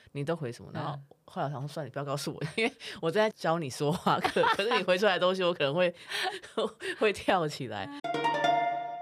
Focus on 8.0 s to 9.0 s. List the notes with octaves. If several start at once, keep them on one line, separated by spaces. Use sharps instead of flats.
F5
A#4
A#5
D5
F5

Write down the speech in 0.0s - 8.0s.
你都回什么？然后后来我想说算了，你不要告诉我， 因为我正在教你说话，可 可是你回出来的东西我可能会会跳起来。